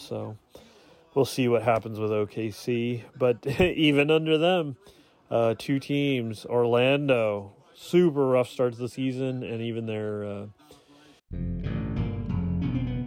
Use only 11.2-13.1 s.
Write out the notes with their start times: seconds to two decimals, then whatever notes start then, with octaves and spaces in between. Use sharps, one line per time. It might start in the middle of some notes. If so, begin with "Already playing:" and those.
11.31 F#1 F2 C3
11.63 A1 G2 D3
11.96 G1 G2 A#2 D3 A#3
12.29 F1 F2 C#3
12.62 F#1 E2 B2 C#4
12.75 C4
12.87 B3